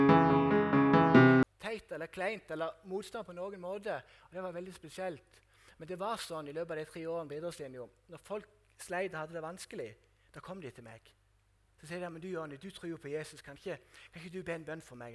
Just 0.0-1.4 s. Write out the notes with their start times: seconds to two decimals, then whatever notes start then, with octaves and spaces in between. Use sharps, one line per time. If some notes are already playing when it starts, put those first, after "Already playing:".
Already playing: C#3
0.09 E3
0.30 C#3
0.51 G#3
0.73 C#3
0.93 E3
1.15 C3